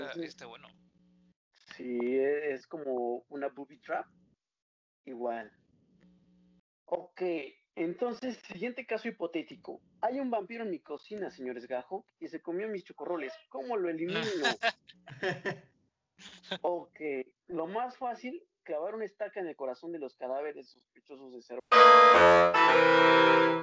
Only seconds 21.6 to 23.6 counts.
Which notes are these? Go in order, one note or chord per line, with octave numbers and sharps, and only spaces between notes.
A3 A#3 D4 B4 C#5 D#5
F2
D2 E3 A4 B4
C3 E3 A#4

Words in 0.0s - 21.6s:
está, bueno. Sí, e, es como una booby trap. Igual. Ok, entonces, siguiente caso hipotético. Hay un vampiro en mi cocina, señores Gajo, y se comió mis chocorroles. ¿Cómo lo elimino? ok, lo más fácil, clavar una estaca en el corazón de los cadáveres sospechosos de ser